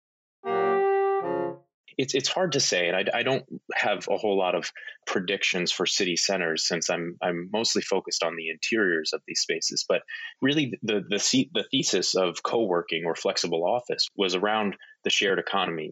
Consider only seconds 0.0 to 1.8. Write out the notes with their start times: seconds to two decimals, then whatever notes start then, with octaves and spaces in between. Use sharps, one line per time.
0.46 A#2 F#3 A#3 G4
1.20 F#2 C#3 F3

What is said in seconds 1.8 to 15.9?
It's, it's hard to say, and I, I don't have a whole lot of predictions for city centers since I'm I'm mostly focused on the interiors of these spaces. But really, the the the thesis of co-working or flexible office was around the shared economy,